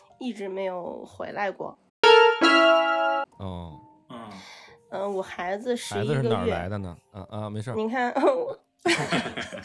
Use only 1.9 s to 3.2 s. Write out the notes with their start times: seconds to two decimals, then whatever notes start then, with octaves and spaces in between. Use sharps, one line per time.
2.03 A4 A#4 F6 G#6
2.41 C#4 E4 E5 F6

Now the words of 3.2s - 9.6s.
哦，嗯，嗯，我孩子十一个孩子是哪儿来月，的呢？啊啊，没事儿。你看，我